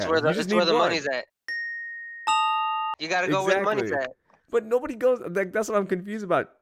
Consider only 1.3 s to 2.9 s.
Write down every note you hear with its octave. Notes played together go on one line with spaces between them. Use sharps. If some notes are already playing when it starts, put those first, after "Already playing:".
A#6
A5 D#6 F7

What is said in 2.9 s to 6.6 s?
You gotta go where the money's Exactly. at. But nobody goes like that's what I'm confused about.